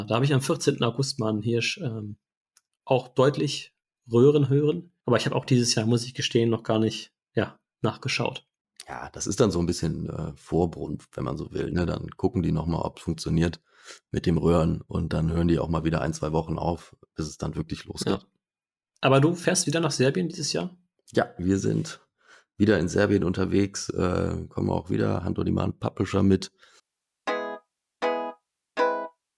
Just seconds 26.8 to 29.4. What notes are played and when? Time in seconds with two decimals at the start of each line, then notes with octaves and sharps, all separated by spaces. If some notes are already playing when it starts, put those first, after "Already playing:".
27.27 G#3 B3 E4 G#4
28.02 G#3 B3 E4 G#4
28.77 G#3 C4 E4 B4